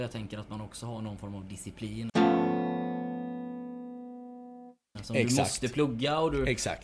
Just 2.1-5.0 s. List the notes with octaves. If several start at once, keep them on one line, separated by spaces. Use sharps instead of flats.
F3 A3 B3 C#4 F5